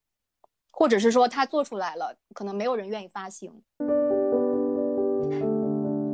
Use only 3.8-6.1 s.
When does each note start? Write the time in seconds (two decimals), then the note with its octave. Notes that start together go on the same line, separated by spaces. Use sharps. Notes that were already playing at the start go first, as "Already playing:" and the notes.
Already playing: B3 D4
3.88 D5
4.10 G4
4.32 B3
4.53 D4
4.75 D5
4.97 G4
5.19 D3
5.41 A3
5.63 D3
5.84 D4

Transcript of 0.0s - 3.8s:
或者是说他做出来了，可能没有人愿意发行，